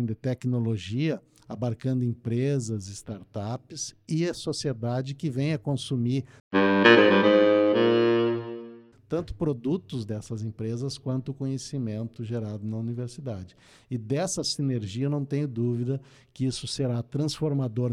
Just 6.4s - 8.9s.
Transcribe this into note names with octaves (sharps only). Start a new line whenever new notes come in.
G2
A#2
G#2
G2
G#2
A#2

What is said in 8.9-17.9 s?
tanto produtos dessas empresas quanto o conhecimento gerado na universidade. E dessa sinergia, não tenho dúvida que isso será transformador